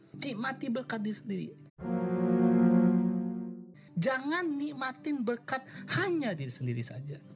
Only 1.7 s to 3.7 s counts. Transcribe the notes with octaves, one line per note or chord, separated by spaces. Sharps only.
F3 F#3 A#3